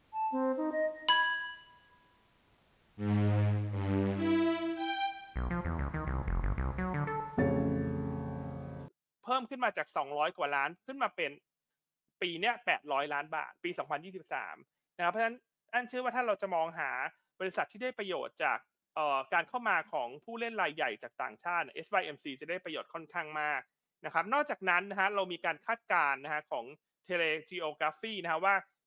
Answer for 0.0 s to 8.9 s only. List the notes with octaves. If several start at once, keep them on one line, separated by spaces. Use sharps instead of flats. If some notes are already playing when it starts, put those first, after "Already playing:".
A5
C4
D#4
D#5
B5 G#6
G#2
G2
E4
G5
B1
F3
E2
C#2
D#3
C2
F1
G1
C2
F#3
D3
A4
A1 F2 C#3 C#5 A6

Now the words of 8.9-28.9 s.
เพิ่มขึ้นมาจาก 200 กว่าล้านขึ้นมาเป็น ปีเนี้ย800 ล้านบาท ปี 2023 นะครับเพราะฉะนั้น อันเชื่อว่าถ้าเราจะมองหาบริษัทที่ได้ประโยชน์จาก การเข้ามาของผู้เล่นรายใหญ่จากต่างชาติ SYMC จะได้ประโยชน์ค่อนข้างมาก นะครับ นอกจากนั้นนะฮะเรามีการคาดการณ์นะฮะของ Telegeography นะฮะว่า